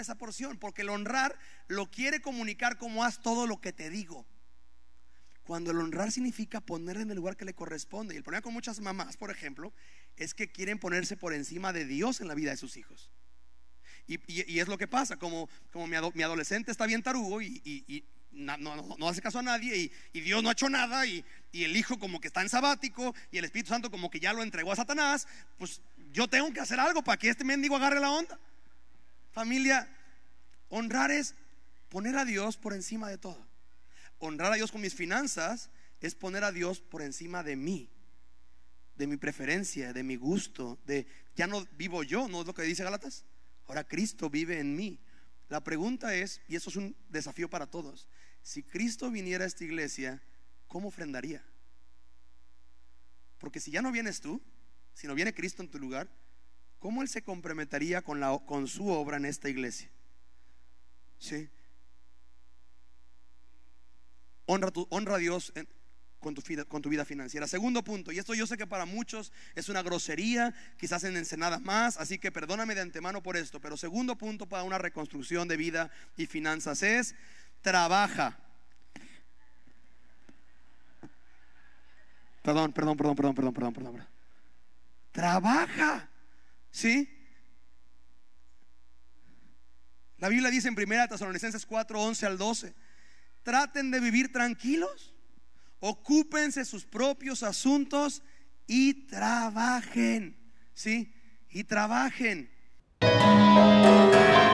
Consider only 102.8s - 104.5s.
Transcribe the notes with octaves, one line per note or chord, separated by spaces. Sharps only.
A#1 B4 C#5 D#5
D3 G#3 B5
G#4 C5 D#5 E5 A#5
A#2 G4 B4 E5
A1 G#3 A3 F#4 E5 G#6
G4 F5 C6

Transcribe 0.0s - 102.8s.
esa porción, porque el honrar lo quiere comunicar como haz todo lo que te digo. Cuando el honrar significa ponerle en el lugar que le corresponde. Y el problema con muchas mamás, por ejemplo, es que quieren ponerse por encima de Dios en la vida de sus hijos. Y, es lo que pasa, como, mi, adolescente está bien tarugo y, no, hace caso a nadie y, Dios no ha hecho nada y, el hijo como que está en sabático y el Espíritu Santo como que ya lo entregó a Satanás, pues yo tengo que hacer algo para que este mendigo agarre la onda. Familia, honrar es poner a Dios por encima de todo honrar a Dios con mis finanzas es poner a Dios por encima de mí, de mi preferencia, de mi gusto, de ya no vivo yo, ¿no es lo que dice Galatas? Ahora Cristo vive en mí. La pregunta es, y eso es un desafío para todos, si Cristo viniera a esta iglesia, ¿cómo ofrendaría? Porque si ya no vienes tú, si no viene Cristo en tu lugar, ¿cómo Él se comprometería con, la, con su obra en esta iglesia? ¿Sí? Honra, honra a Dios con, tu, con tu vida financiera. Segundo punto, y esto yo sé que para muchos es una grosería, quizás en Ensenada más, así que perdóname de antemano por esto, pero segundo punto para una reconstrucción de vida y finanzas es trabaja. Perdón, perdón, perdón, perdón, perdón, perdón, perdón. Trabaja. ¿Sí? La Biblia dice en 1 Tesalonicenses 4, 11 al 12 traten de vivir tranquilos, ocúpense sus propios asuntos y trabajen, ¿sí? Y trabajen